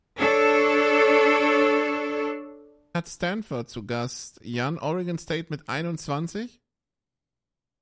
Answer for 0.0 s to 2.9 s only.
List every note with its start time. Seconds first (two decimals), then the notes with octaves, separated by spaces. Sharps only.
0.18 D4 A4 C#5